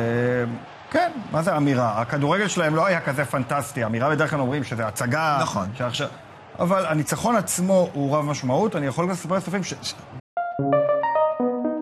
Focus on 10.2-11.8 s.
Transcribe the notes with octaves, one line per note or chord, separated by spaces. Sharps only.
F5
C#3
D5
D5
A#5
D#5
B3
D#4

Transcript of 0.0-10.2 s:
כן, מה זה אמירה? הכדורגל שלהם לא היה כזה פנטסטי. אמירה בדרך כלל אומרים שזה הצגה. נכון. שעכשיו... אבל הניצחון עצמו הוא רב משמעות. אני יכול גם לספר לצופים ש- ש-